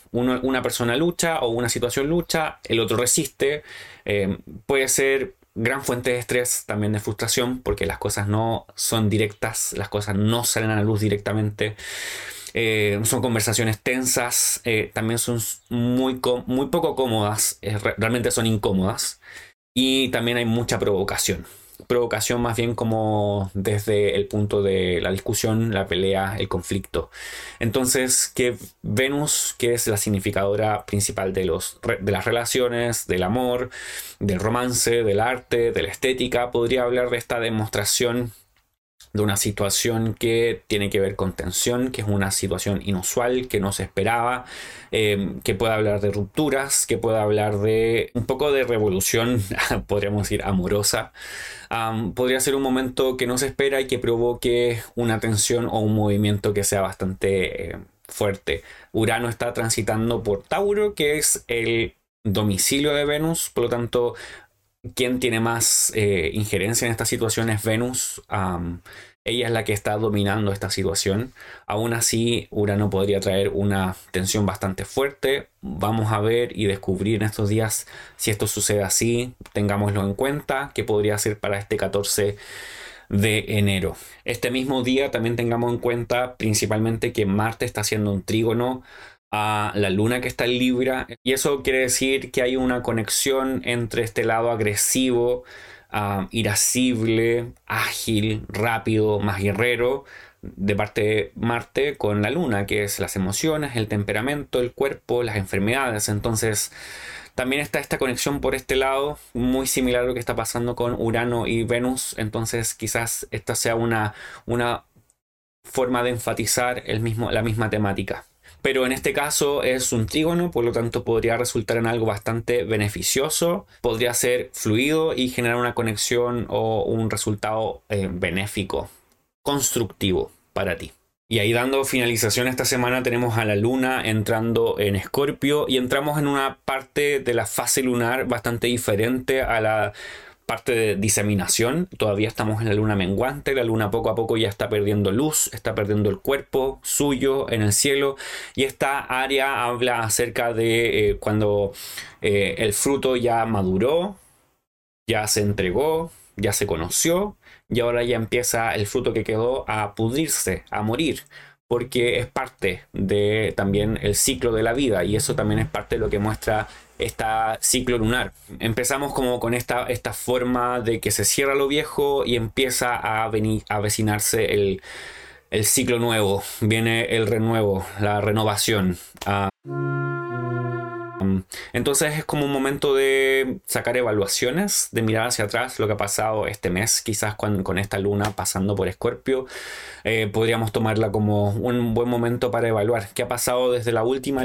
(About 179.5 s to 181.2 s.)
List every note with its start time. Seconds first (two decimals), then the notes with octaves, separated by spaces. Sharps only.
179.65 C#3 F4
180.30 B2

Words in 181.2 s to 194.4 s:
entonces es como un momento de sacar evaluaciones, de mirar hacia atrás lo que ha pasado este mes, quizás con, con esta luna pasando por Escorpio. Eh, podríamos tomarla como un buen momento para evaluar qué ha pasado desde la última